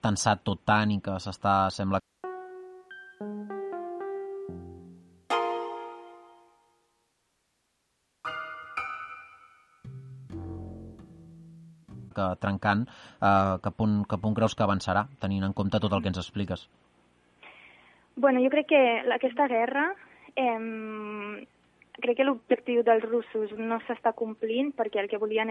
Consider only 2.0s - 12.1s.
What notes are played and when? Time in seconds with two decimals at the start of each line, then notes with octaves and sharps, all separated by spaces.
2.24 F#4
2.91 G6
3.21 G#3
3.50 G4
3.72 F4
4.01 G4
4.49 F2
5.30 F4 G#4 A#4 C6
8.25 D6 D#6 F6 F#6 C7 F7
8.77 D#6 E6 F#6 C#7 D7
9.84 C3
10.30 F1 E4
10.99 E3
11.88 B1 G2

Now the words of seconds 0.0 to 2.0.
tensat tot tant i que s'està, sembla